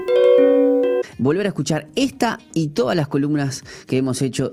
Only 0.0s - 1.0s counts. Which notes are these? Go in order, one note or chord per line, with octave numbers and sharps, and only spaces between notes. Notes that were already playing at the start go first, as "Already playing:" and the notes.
Already playing: F#4
B4
C#5
B4
C#4
F#4